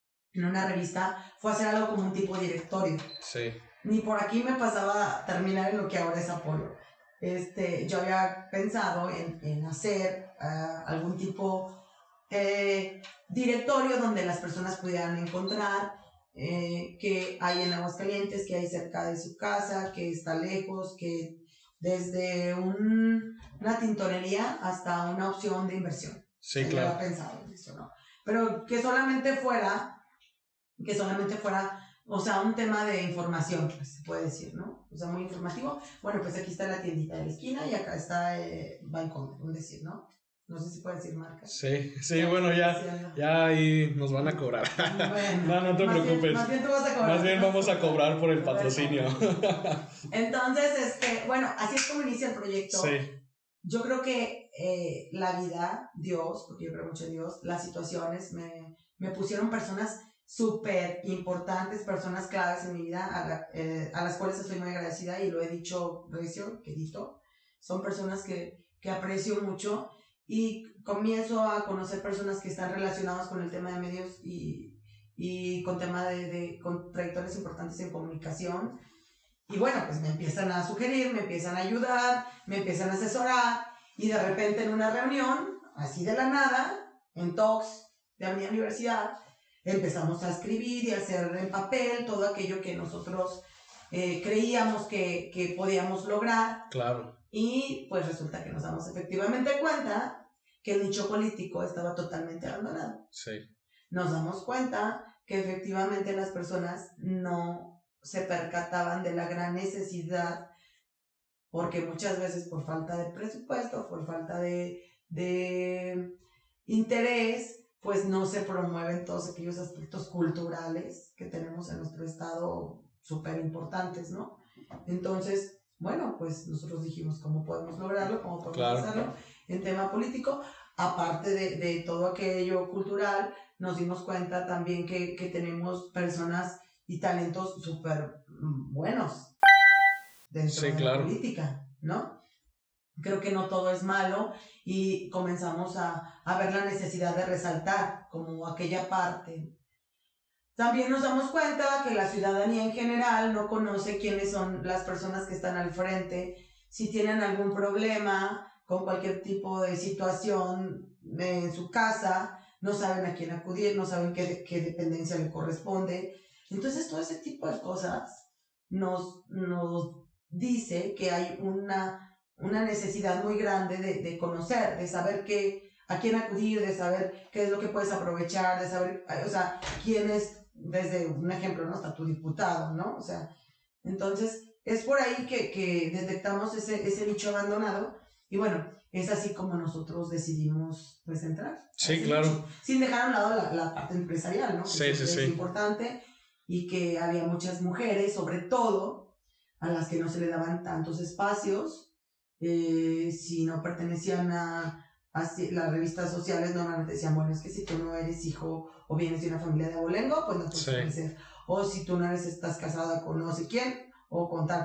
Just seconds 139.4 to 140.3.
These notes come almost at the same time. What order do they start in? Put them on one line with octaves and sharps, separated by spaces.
G5 G6 B6